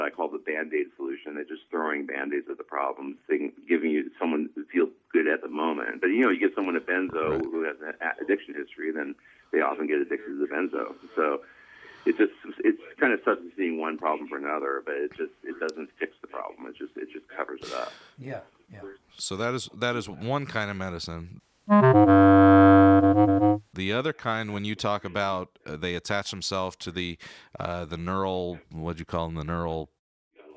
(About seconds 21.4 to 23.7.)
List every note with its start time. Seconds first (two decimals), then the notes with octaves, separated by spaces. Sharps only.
21.70 G#3
21.82 C3
21.93 G#2
22.05 G2
23.01 G2
23.14 G#2
23.26 G2
23.39 G#2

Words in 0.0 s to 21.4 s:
I call the band-aid solution. It's just throwing band-aids at the problem, thing, giving you someone who feels good at the moment. But you know, you get someone a benzo who has an a- addiction history, then they often get addicted to the benzo. So it's just it's kind of substituting one problem for another, but it just it doesn't fix the problem. It just it just covers it up. Yeah, yeah. So that is that is one kind of medicine.